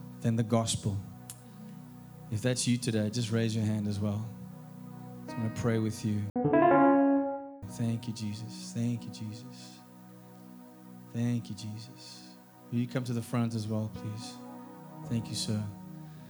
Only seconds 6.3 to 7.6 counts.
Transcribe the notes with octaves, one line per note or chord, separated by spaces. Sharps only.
B3
D3
E4
F4
C#4